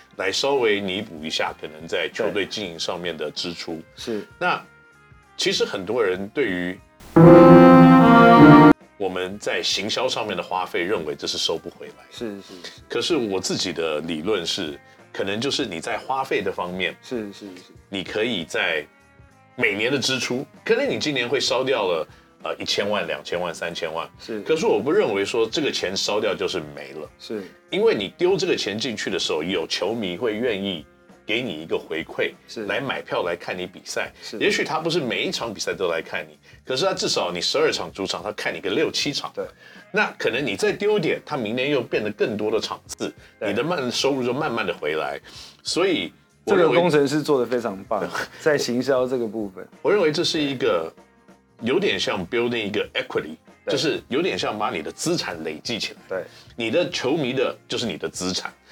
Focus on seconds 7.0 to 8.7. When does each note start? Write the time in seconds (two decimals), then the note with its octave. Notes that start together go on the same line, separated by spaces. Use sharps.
7.16 E3
7.22 F3 C4
8.02 A#3
8.37 D3
8.41 D#3